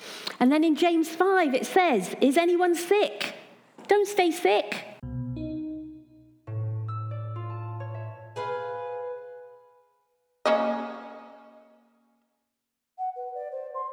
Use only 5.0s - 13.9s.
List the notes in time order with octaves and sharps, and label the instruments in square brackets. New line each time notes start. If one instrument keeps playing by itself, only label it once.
[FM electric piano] C2 B2
D#4
[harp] A2
E6
D5
F4
A5
C#5
E5
[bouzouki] G#4 B4 C5 F5
[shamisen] A#3 C#4 D#5
[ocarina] F#5
B4
D5
C5
C6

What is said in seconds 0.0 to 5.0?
And then in James 5, it says, Is anyone sick? Don't stay sick.